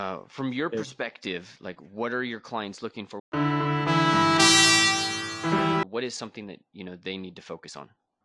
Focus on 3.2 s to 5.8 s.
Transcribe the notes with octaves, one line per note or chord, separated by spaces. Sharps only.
D3 E4
D3
E3 E4
G2
A2 G4
E3 E4
G3
E3